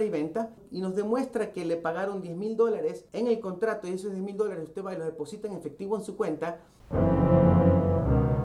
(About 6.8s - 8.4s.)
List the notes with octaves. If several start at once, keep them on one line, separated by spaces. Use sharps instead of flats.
F#1 F2 E3 C4
C#2 B2 D#3